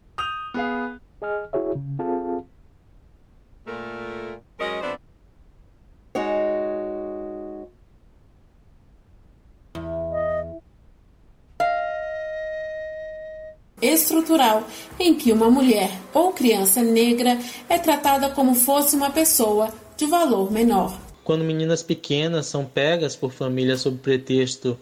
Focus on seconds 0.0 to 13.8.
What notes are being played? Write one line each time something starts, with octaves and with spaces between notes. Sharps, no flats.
D#6 G6 F7
B3 G#4 F5
G#4 D#5 G#5 F6
E4 F#4 G#4 C#5 E5
C#3
C4 F4 G#4 A4 F5 A5
A#2 A3 A#4
F#3 G#3 C#4 A#4 D#5
F2 B3 D4 C5 D5 E5
G#3 D#4 F#4 C#5
E2
D#5
D#5 F5